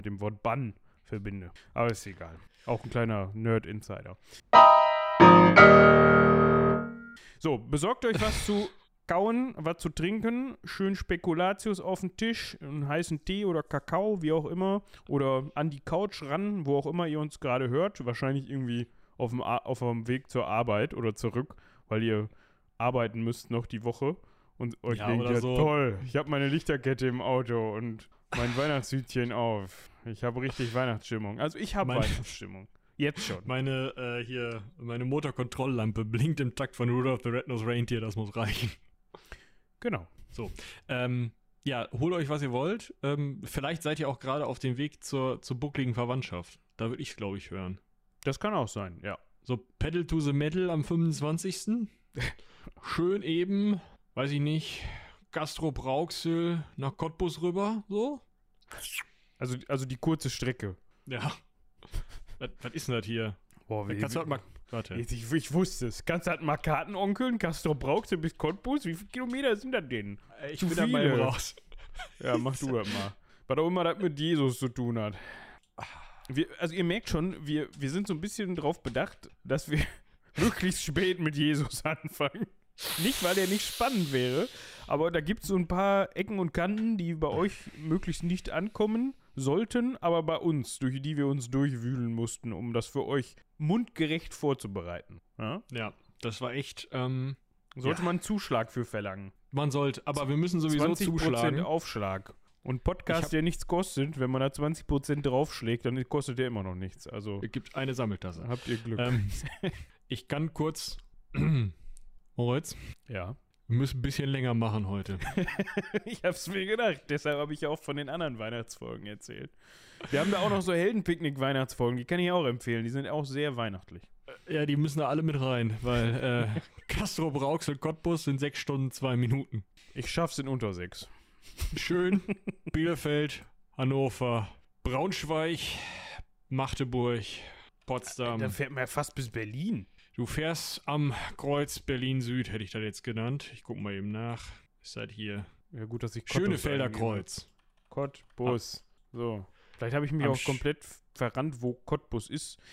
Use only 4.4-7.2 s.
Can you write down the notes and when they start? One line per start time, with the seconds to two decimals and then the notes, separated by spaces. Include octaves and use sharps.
4.53 D#5 E5 G5 A#5 B5 D#6
5.20 G#1 F3 A#5 D#6
5.56 D#1 G3 D#5 F6 B6 C#7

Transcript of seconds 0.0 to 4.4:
dem Wort Bann verbinde. Aber ist egal. Auch ein kleiner Nerd-Insider.